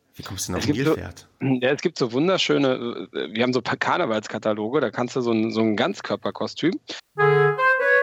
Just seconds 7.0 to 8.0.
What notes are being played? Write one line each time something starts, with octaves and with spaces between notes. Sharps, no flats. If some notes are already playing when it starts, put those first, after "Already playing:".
D3 G#4
C5
B4 C#5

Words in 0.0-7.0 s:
Wie kommst du denn auf Es gibt so- Nilpferd? Ja, es gibt so wunderschöne, äh, wir haben so ein paar Karnevalskataloge, da kannst du so ein, so ein Ganzkörperkostüm,